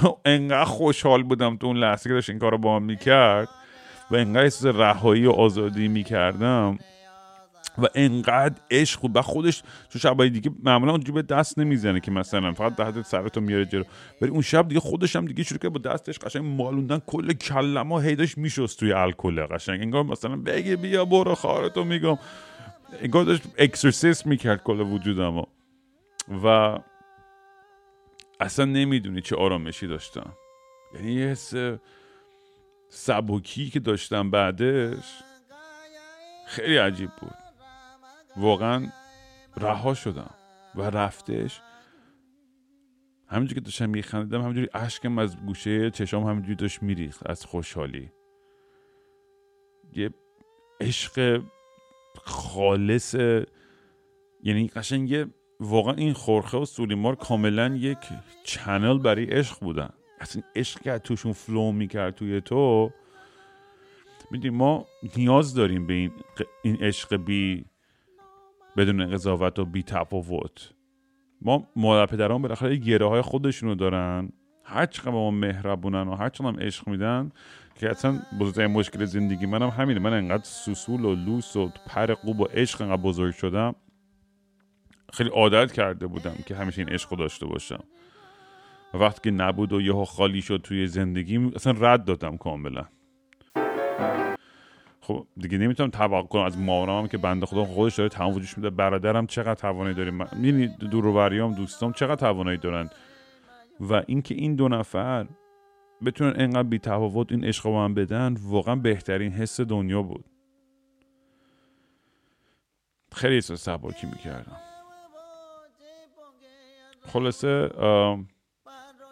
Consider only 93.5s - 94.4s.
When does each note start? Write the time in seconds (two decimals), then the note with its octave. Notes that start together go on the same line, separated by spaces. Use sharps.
93.55 C3 D#4 F4 G4 A4
93.74 F4 C#5
93.98 G#2 C3 B3 E5 G5
94.14 D#4 G4